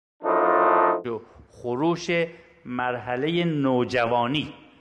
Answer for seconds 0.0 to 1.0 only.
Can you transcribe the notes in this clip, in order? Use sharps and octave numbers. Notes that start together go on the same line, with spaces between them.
F#2 A2 F3 D4 D#4 F4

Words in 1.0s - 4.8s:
و خروش مرحله نوجوانی